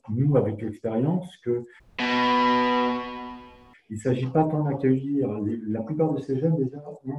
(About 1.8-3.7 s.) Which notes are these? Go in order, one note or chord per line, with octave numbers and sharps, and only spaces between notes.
B2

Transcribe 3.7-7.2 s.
ne s'agit pas tant d'accueillir, la plupart de ces jeunes, déjà,